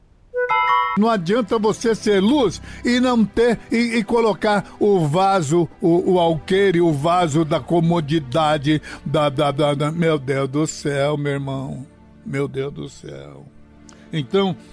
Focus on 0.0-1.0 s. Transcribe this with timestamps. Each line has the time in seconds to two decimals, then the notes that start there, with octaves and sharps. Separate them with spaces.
0.34 B4
0.49 A5 B5 E6 C7
0.68 C#6 A#6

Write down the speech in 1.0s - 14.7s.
Não adianta você ser luz e não ter e, e colocar o vaso, o, o alqueire, o vaso da comodidade, da, da, da, da, Meu Deus do céu, meu irmão. Meu Deus do céu. Então